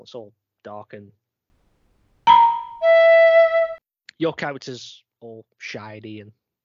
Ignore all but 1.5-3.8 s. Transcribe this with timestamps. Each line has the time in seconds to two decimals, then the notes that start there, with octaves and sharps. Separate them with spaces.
2.27 A#5 B5
2.82 E5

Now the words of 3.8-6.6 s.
your character's all shiny and